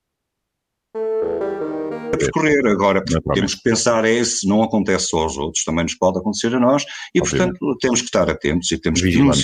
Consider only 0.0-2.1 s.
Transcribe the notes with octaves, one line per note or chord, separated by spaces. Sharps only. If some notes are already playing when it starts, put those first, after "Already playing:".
A3
E2
G3
D#3
A#3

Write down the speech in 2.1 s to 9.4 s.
a percorrer. Agora, temos que pensar é se não acontece só aos outros, também nos pode acontecer a nós, e portanto temos que estar atentos e temos vigilantes.